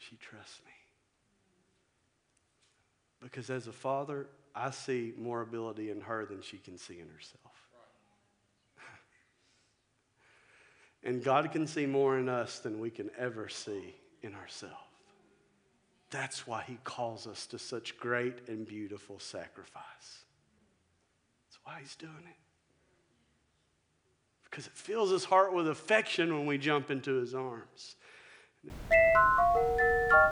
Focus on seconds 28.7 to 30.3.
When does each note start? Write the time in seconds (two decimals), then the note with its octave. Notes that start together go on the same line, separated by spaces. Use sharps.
28.91 E5 B6 C7 E7
29.15 C6 E6 F#6
29.37 F5 C#6
29.55 A#4 F#5
29.78 A#4 F#5 A6
30.10 D#5 G5 C#6 F6 A6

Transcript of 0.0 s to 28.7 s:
she trust me? Because as a father, I see more ability in her than she can see in herself. And God can see more in us than we can ever see in ourselves. That's why He calls us to such great and beautiful sacrifice. That's why He's doing it. Because it fills His heart with affection when we jump into His arms. And